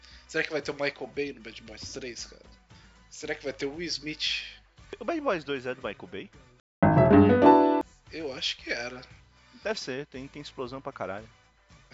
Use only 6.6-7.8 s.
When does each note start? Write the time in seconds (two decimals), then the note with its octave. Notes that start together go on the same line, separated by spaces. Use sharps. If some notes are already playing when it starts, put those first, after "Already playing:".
6.83 G#1
6.96 E1 E5
7.10 G2 G#3
7.29 B3
7.42 D4 E4 F#4 B4 A5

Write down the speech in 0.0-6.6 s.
Será que vai ter o Michael Bay no Bad Boys 3, cara? Será que vai ter o Will Smith? O Bad Boys 2 é do Michael Bay?